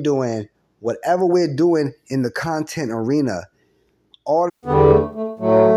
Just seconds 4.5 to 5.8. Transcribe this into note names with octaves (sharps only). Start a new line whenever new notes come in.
E2 D3 G3 B3
A3
A3
A2 F#3 A3